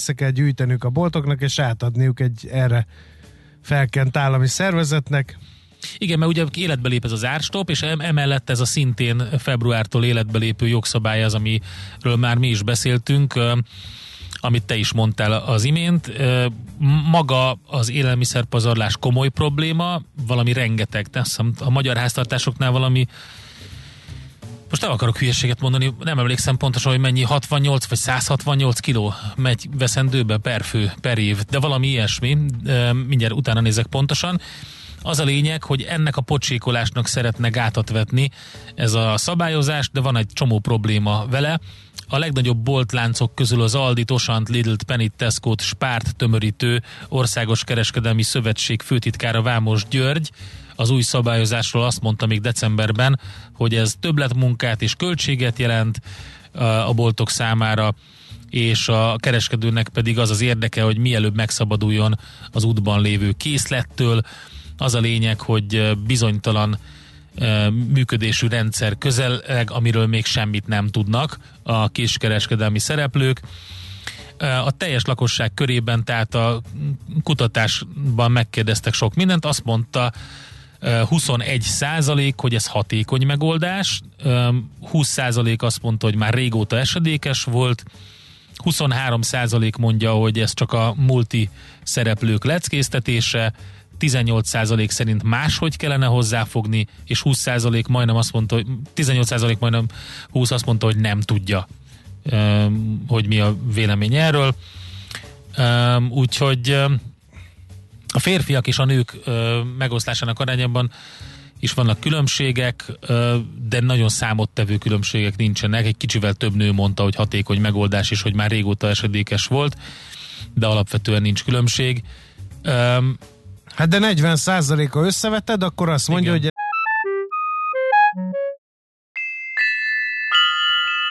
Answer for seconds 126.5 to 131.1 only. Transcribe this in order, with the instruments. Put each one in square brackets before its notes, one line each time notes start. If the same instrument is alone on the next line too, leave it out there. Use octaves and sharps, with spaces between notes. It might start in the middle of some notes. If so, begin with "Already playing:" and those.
[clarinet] G#5
E6
A5
G4
D#6
C5
G#5
F#3
C#5
[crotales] C7 E7
A6 B6 E7
D#6 F6 B6 F7 F#7
E7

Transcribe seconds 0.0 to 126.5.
össze kell gyűjtenünk a boltoknak, és átadniuk egy erre felkent állami szervezetnek. Igen, mert ugye életbe lép ez az árstop, és emellett ez a szintén februártól életbe lépő jogszabály az, amiről már mi is beszéltünk, amit te is mondtál az imént. Maga az élelmiszerpazarlás komoly probléma, valami rengeteg, hiszem, a magyar háztartásoknál valami most nem akarok hülyeséget mondani, nem emlékszem pontosan, hogy mennyi, 68 vagy 168 kiló megy veszendőbe per fő, per év, de valami ilyesmi, mindjárt utána nézek pontosan. Az a lényeg, hogy ennek a pocsékolásnak szeretne gátat vetni ez a szabályozás, de van egy csomó probléma vele. A legnagyobb boltláncok közül az Aldi, Tosant, Lidl, Penny, tesco Spárt tömörítő Országos Kereskedelmi Szövetség főtitkára Vámos György az új szabályozásról azt mondta még decemberben, hogy ez többletmunkát és költséget jelent a boltok számára, és a kereskedőnek pedig az az érdeke, hogy mielőbb megszabaduljon az útban lévő készlettől. Az a lényeg, hogy bizonytalan működésű rendszer közeleg, amiről még semmit nem tudnak a kiskereskedelmi szereplők. A teljes lakosság körében, tehát a kutatásban megkérdeztek sok mindent, azt mondta 21 százalék, hogy ez hatékony megoldás, 20 százalék azt mondta, hogy már régóta esedékes volt, 23 százalék mondja, hogy ez csak a multi szereplők leckésztetése, 18% szerint máshogy kellene hozzáfogni, és 20% majdnem azt mondta, hogy 18% majdnem 20 azt mondta, hogy nem tudja, hogy mi a vélemény erről. Úgyhogy a férfiak és a nők megoszlásának arányában is vannak különbségek, de nagyon számottevő különbségek nincsenek. Egy kicsivel több nő mondta, hogy hatékony megoldás is, hogy már régóta esedékes volt, de alapvetően nincs különbség. Hát de 40 a összeveted, akkor azt mondja, Igen. hogy